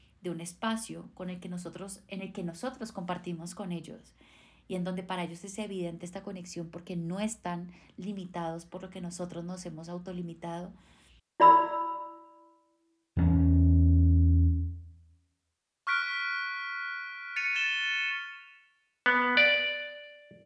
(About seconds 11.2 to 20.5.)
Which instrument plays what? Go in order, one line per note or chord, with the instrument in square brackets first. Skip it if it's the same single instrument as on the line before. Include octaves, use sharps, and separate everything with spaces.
[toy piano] E4 D5 B5 E6
[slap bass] E2 B3 C#4
[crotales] C#6 F6 F#6 B6 D7
A6 C#7 D#7 F7
A6 E7 G7
[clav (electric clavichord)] B3
D5